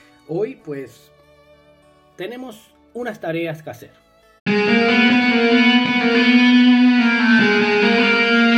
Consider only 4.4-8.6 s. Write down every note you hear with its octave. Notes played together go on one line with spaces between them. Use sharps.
G#3
A#3
B3
B3
A#3
B3
B3
A#3
B3
A#3
A3
G#3
G#3
A#3
B3
A#3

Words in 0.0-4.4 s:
hoy pues tenemos unas tareas que hacer.